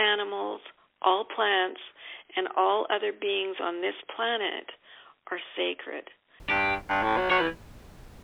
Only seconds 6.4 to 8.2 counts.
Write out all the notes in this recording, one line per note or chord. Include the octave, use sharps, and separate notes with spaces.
G2 G4
G2
A2
F#3
F#3 C#5
B4
E3